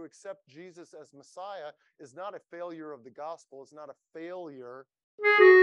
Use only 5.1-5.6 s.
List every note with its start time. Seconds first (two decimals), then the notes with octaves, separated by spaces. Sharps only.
5.20 G#4
5.40 F#4